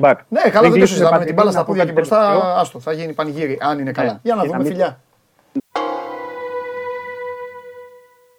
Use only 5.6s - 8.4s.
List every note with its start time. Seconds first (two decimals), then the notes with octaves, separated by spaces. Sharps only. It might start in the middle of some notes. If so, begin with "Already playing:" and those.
5.76 D#3 F3 C#4 B4